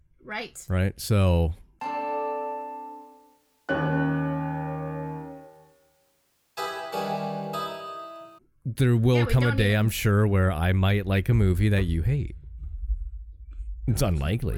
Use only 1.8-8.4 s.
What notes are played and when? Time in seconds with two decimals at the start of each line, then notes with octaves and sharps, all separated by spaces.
1.81 C4 D4 A4 A5
3.69 D#2 C#4 F#6
6.57 E4 G4 B4 D#5 E5 G#5
6.93 D#3 E3 G3 C#4 D4
7.53 D#4 E4 D#5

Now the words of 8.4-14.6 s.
there will Yeah, come a day, even- I'm sure, where I might like a movie that you hate. It's unlikely.